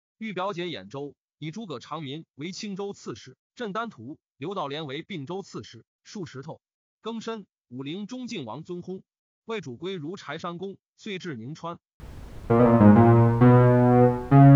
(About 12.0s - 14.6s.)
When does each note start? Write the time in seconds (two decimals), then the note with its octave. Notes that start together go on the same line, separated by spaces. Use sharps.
12.50 A#2
12.59 B2
12.65 A#2
12.80 G#2
12.95 A#2
13.41 B2
14.31 C#3